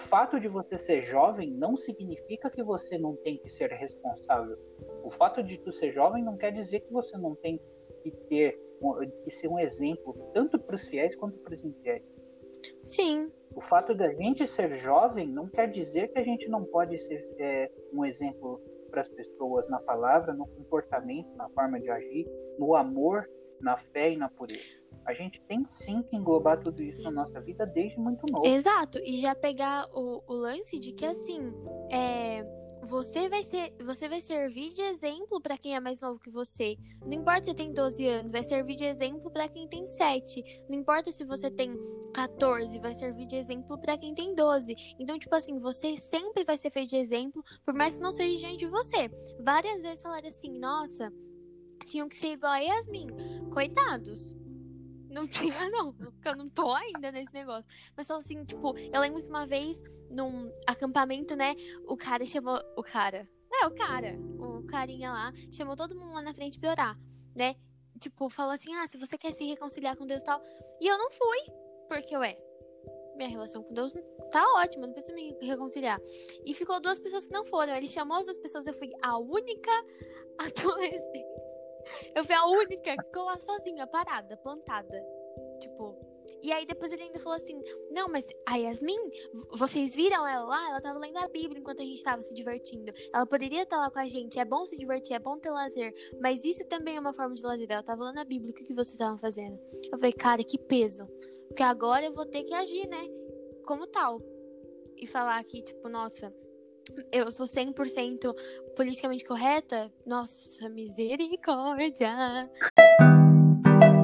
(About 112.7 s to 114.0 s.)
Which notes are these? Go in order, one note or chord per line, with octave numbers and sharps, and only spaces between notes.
E5
D#3 G3 B3
D#3 G3 B3
E5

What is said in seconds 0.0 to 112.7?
fato de você ser jovem não significa que você não tem que ser responsável. O fato de tu ser jovem não quer dizer que você não tem que ter que ser um exemplo tanto para os fiéis quanto para os infiéis. Sim. O fato da gente ser jovem não quer dizer que a gente não pode ser é, um exemplo para as pessoas na palavra, no comportamento, na forma de agir, no amor, na fé e na pureza. A gente tem sim que englobar tudo isso na nossa vida desde muito novo. Exato, e já pegar o, o lance de que assim, é, você vai ser, você vai servir de exemplo para quem é mais novo que você. Não importa se você tem 12 anos, vai servir de exemplo para quem tem 7. Não importa se você tem 14, vai servir de exemplo para quem tem 12. Então, tipo assim, você sempre vai ser feito de exemplo, por mais que não seja diante de você. Várias vezes falaram assim: "Nossa, tinham que ser igual a Yasmin". Coitados. Não tinha, não. Porque eu não tô ainda nesse negócio. Mas só assim, tipo, eu lembro que uma vez, num acampamento, né, o cara chamou. O cara. É, o cara. O carinha lá chamou todo mundo lá na frente pra orar, né? Tipo, falou assim: ah, se você quer se reconciliar com Deus e tal. E eu não fui. Porque, ué, minha relação com Deus tá ótima, não preciso me reconciliar. E ficou duas pessoas que não foram. Ele chamou as duas pessoas, eu fui a única adolescente eu fui a única que ficou lá sozinha, parada, plantada. Tipo. E aí depois ele ainda falou assim: Não, mas a Yasmin, vocês viram ela lá? Ela tava lendo a Bíblia enquanto a gente tava se divertindo. Ela poderia estar lá com a gente. É bom se divertir, é bom ter lazer. Mas isso também é uma forma de lazer. Ela tava lendo a Bíblia. O que, que vocês estavam fazendo? Eu falei, cara, que peso. Porque agora eu vou ter que agir, né? Como tal. E falar que, tipo, nossa, eu sou 100% politicamente correta, nossa, misericórdia.